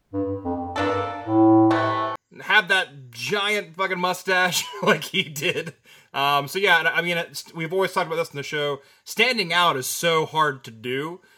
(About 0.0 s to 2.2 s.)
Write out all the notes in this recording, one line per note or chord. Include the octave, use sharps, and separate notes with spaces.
G2
F2
G2 A#3 D4 A4
A2
C3 E3 A3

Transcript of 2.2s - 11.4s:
have that giant fucking mustache like he did. Um, so yeah, I mean, we've always talked about this in the show. Standing out is so hard to do.